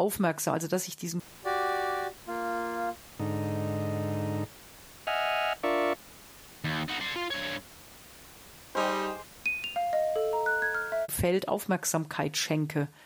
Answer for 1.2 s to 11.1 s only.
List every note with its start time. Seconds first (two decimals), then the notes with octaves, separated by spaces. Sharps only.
1.45 F#4 G4 D5
2.28 A#3 F4
3.19 G#2 D3 D#4
5.07 D#5 E5 F#5 G#5 F6
5.63 D4 F4 A#4 D5 E5 C#6
6.64 D#2
6.88 D#4 F#4
7.00 D5 C6
7.16 F4
7.30 G2 C#5
8.75 G3 G#3 D#4 G4 C5
9.46 D#7
9.64 F7
9.76 F5
9.93 D#5
10.16 A4
10.33 A#5
10.46 F#6
10.62 G#6
10.74 F6
10.92 E5